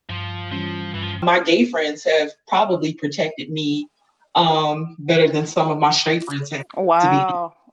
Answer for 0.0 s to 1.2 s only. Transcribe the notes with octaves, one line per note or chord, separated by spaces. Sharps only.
G2 F3
E3 F3 G3 C#4 F4
G2 E3
F3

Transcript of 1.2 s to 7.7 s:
my gay friends have probably protected me um, better than some of my straight friends have. Wow.